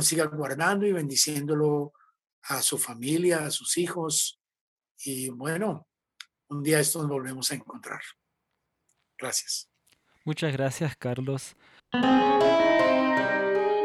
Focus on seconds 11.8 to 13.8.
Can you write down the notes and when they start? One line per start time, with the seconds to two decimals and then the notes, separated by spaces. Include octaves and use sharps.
11.94 B3
12.03 C4 G#4
12.22 C#4
12.41 E4
12.60 D#4
12.79 C4
13.17 G3
13.55 G#4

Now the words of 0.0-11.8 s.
siga guardando y bendiciéndolo a su familia, a sus hijos. Y bueno, un día esto nos volvemos a encontrar. Gracias. Muchas gracias, Carlos.